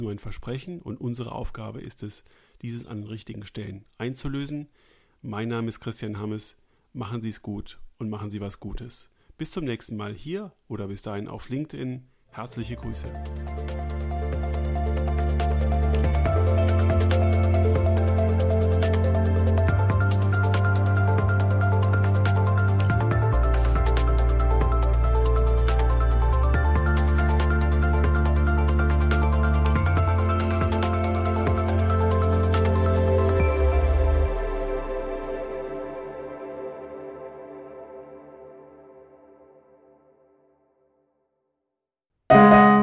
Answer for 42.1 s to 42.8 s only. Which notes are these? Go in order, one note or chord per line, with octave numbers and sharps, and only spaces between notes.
C#3 G#3 D#5 F#5
D#5 F#5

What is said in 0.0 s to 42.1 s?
nur ein Versprechen und unsere Aufgabe ist es, dieses an den richtigen Stellen einzulösen. Mein Name ist Christian Hammes. Machen Sie es gut und machen Sie was Gutes. Bis zum nächsten Mal hier oder bis dahin auf LinkedIn. Herzliche Grüße.